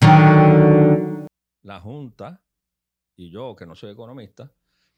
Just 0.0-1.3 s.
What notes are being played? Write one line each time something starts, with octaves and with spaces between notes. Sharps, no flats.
D3 D#3 F#3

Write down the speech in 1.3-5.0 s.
la Junta y yo, que no soy economista,